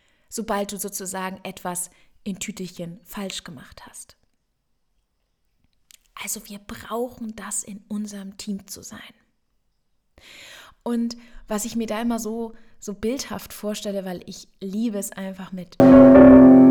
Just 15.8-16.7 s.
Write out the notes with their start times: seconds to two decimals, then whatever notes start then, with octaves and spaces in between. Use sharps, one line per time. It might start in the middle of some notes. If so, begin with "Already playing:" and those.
Already playing: C3 F3 C#5
15.92 C#5
16.15 C3 F3 D5